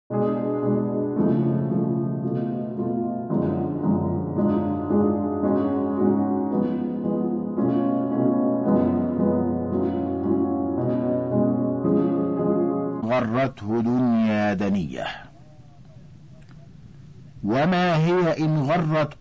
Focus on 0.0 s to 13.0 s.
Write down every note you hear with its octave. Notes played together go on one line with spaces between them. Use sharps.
B2 G#3 D4 G#4
B2 G#3 D4 G#4
C#3 F3 A3
C#3 F3 A3
B2 A3 F4
B2 A3 F4
F#2 D3 F3 G#3
F#2 D3 F3 G#3
G#2 G#3 D4 F4 G#4
G#2 G#3 D4 F4 G#4
G#2 G#3 C#4 F#4
G#2 G#3 C#4 F#4
F3 G#3 B3
F3 G#3 B3
B2 A3 C#4 F4
B2 A3 C#4 F4
F#2 F3 G#3 B3
F#2 F3 G#3 B3
A2 F#3 C#4 F4
A2 F#3 C#4 F4
B2 G#3 C#4
B2 G#3 C#4
F3 G#3 C#4 F4 G#4
F3 G#3 C#4 F4 G#4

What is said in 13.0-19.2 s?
غرته دنيا دنية وما هي إن غرت